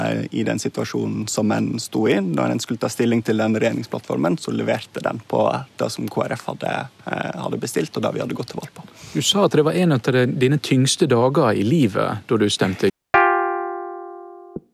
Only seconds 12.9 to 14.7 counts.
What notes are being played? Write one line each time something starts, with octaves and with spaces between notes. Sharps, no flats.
F4 G4 G5 G#5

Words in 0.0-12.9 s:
i den situasjonen som en sto i, når en skulle ta stilling til den regjeringsplattformen, så leverte den på det som KrF hadde, eh, hadde bestilt, og det vi hadde gått til valg på. Du sa at det var en av dine tyngste dager i livet da du stemte